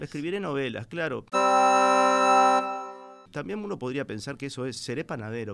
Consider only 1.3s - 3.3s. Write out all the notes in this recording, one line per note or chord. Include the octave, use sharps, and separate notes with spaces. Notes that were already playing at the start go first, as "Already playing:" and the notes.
G3 C4 E6